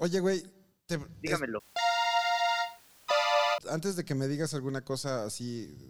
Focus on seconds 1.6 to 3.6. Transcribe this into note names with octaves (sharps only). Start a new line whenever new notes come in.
F5 A#5
D5 F5 A5 B5 D#6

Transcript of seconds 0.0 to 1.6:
Oye, güey, te- Dígamelo.